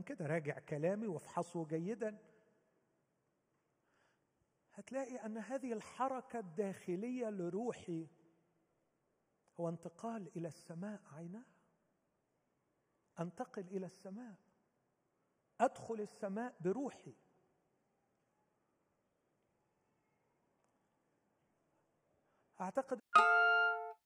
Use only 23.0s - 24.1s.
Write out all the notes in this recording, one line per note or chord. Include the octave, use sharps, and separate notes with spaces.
A4 F5 D#6 F6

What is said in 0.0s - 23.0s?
كده. راجع كلامي وافحصه جيدا. هتلاقي أن هذه الحركة الداخلية لروحي هو انتقال إلى السماء عينها أنتقل إلى السماء. أدخل السماء بروحي. أعتقد